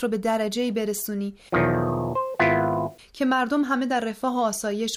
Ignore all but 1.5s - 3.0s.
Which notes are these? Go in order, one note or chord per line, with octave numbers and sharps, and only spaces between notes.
B1 E2 D#3 F3
C5
G#1 B3 E4 F4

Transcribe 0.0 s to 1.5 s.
رو به درجه برسونی